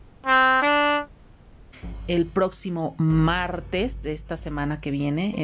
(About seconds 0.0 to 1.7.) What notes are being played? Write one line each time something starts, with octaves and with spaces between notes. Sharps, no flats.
C4
D4